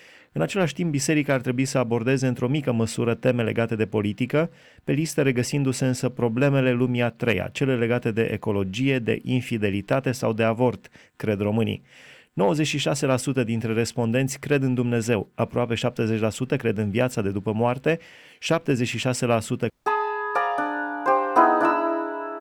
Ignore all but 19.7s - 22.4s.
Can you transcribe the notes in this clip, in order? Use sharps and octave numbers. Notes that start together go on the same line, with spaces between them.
G#4 A5 B5 D#6
D5 F5 G#5 A#5
D4
G4 C5
B3 D#4 E4 G#4
D4 E4 A#5 E6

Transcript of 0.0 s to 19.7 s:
În același timp, biserica ar trebui să abordeze într-o mică măsură teme legate de politică, pe listă regăsindu-se însă problemele lumii a treia, cele legate de ecologie, de infidelitate sau de avort, cred românii. 96% dintre respondenți cred în Dumnezeu, aproape 70% cred în viața de după moarte, 76%